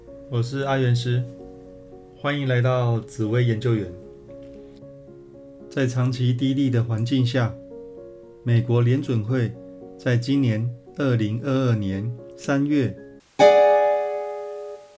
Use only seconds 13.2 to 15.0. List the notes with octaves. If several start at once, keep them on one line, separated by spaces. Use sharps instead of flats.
G#4 D5 F#5 G#5